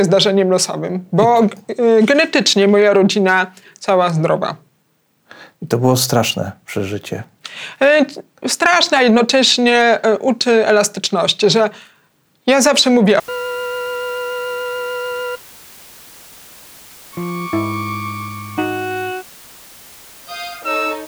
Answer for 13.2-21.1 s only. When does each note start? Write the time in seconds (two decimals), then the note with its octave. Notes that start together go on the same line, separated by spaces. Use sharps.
13.28 B4 F6
17.17 F3 C#6 D6
17.53 G#2 E4
18.58 D#4 F#4
20.28 F5 D#6 G6
20.66 D#4 A4 C#5 E6